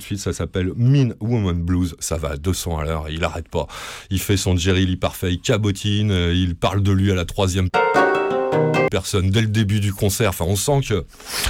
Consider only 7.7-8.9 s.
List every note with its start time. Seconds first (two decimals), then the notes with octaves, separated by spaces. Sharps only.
7.74 A4 A#4 C5 D5 F#5 A#5
7.94 D#4 F#4 G4 C#5
8.15 E5
8.30 C4
8.52 B2 D#3
8.74 G4 C5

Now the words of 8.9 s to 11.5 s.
personne dès le début du concert. Enfin, on sent que